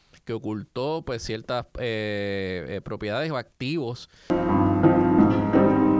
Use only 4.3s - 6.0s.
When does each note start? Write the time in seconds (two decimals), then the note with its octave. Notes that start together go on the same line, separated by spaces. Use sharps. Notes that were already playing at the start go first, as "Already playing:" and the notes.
Already playing: G2 F3 C4 D#4
4.49 G2
4.83 F3 C4 D#4
5.18 G#2
5.53 G3 C4 D#4